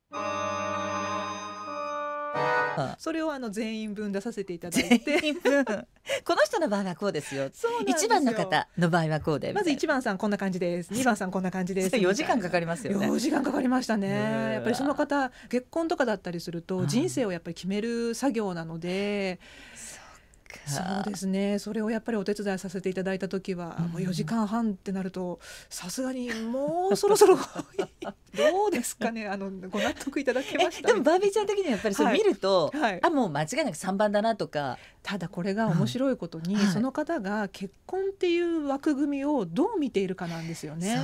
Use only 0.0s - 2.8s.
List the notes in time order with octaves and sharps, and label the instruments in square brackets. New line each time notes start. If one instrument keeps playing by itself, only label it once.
[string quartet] G2 G#3 D#4 [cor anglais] D4 [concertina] D#6
[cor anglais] D4
[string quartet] D3 G#4 A4 [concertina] D#4 [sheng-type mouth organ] B4 D#5 F#5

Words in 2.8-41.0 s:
それをあの全員分出させていただいて。この人の場合はこうですよ。一番の方の場合はこうでまず一番さんこんな感じです。二番さんこんな感じです。4時間かかりますよね。4時間かかりましたね。やっぱりその方結婚とかだったりすると人生をやっぱり決める作業なので。そうですね。それをやっぱりお手伝いさせていただいた時は、もう4時間半ってなるとさすがにもうそろそろ どうですかね？あのご納得いただけました？でもバービーちゃん的にはやっぱりそれ見ると、はい。はい、あもう間違いなく3番だなとか。ただこれが面白いことに、うんはい、その方が結婚っていう枠組みをどう見ているかなんですよね。